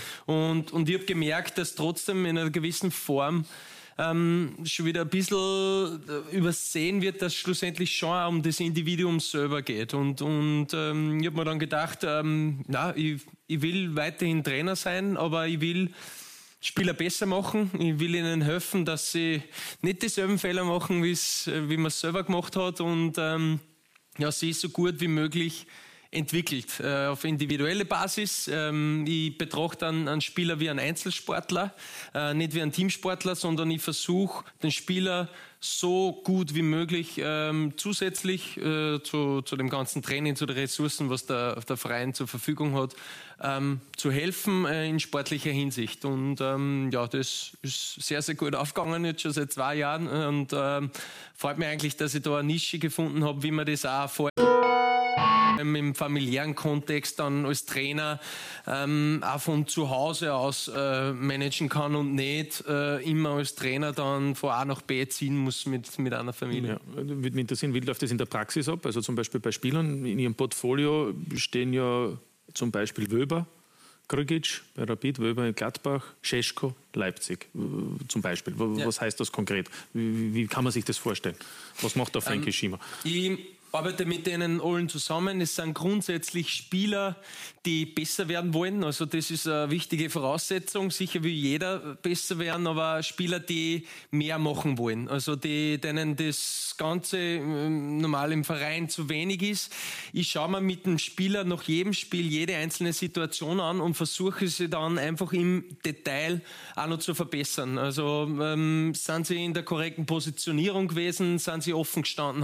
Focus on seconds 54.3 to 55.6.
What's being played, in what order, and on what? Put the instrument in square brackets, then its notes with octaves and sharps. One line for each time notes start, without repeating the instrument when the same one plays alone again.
[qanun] B3 A#4
[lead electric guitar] F#5
D#3 A3